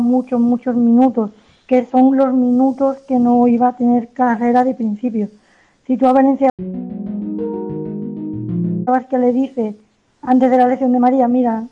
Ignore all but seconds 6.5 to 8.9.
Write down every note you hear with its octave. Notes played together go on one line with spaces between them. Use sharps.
F#3
B3
G#3
G#3
D#4
A#4
F#4
D#3
G#3
B3
D#4
A#2
F3
G#3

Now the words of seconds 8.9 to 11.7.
Vázquez le dices antes de la lesión de María mira